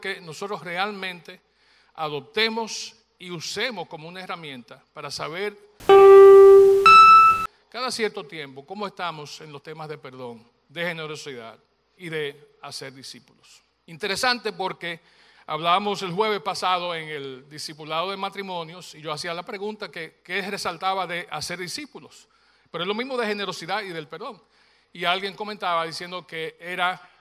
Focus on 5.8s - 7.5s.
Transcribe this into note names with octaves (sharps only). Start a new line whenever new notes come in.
G4
E6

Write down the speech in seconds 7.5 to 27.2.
cada cierto tiempo cómo estamos en los temas de perdón, de generosidad y de hacer discípulos. Interesante porque hablábamos el jueves pasado en el discipulado de matrimonios y yo hacía la pregunta que, que resaltaba de hacer discípulos, pero es lo mismo de generosidad y del perdón. Y alguien comentaba diciendo que era